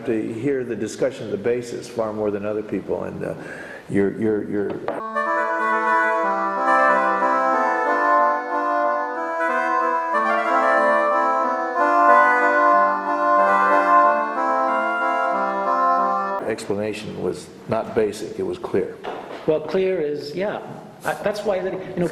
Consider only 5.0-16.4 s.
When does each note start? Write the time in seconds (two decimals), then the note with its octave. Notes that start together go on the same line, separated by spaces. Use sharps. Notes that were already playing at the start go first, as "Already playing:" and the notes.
Already playing: A3
5.15 D5
5.26 E4
5.37 B4
5.58 A3 B4
5.72 A4
5.86 B4
5.91 E4
6.23 G3
6.56 C4 E4
6.67 D5
6.78 C5
6.88 G3 B4
7.21 C4 E4
7.53 B3 A4
7.85 D4 F4
8.19 B3
8.50 D4 F4
8.83 B3
9.16 E4
9.40 B4
9.48 B3 C5
9.81 E4
10.13 A3 D5
10.25 G5
10.29 F5
10.37 E5
10.45 C4 E4 F5
10.62 D5
10.77 A3
11.10 C4 E4
11.43 B3
11.75 D4 F4
12.08 B3 B4
12.40 D4 F4
12.73 G3
13.05 D4 F4
13.37 G3 C5
13.48 B4
13.58 C5
13.70 D4 F4
14.03 A3
14.35 C4 E4
14.67 A3 F5
15.00 C4 E4
15.32 G3
15.65 C4 F4
15.97 G3